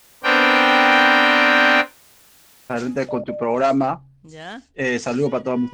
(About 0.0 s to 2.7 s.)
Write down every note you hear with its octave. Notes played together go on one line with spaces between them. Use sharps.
B3 C4 D4 A#4 G5